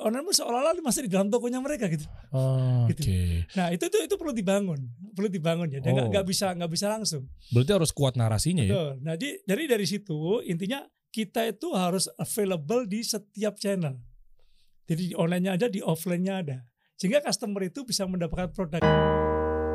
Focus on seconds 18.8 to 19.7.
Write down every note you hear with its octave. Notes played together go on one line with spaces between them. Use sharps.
D#2 G#3 B5